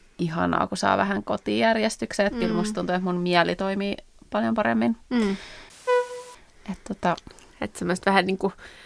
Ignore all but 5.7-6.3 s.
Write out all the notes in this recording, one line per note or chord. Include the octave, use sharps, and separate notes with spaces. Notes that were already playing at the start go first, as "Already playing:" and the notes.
B4